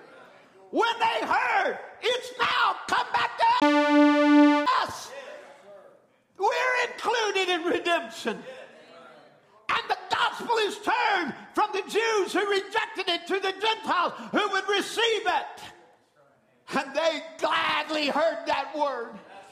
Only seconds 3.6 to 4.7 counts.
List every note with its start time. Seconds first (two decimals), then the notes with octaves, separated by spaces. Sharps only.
3.62 D4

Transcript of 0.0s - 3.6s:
When they heard it's now come back to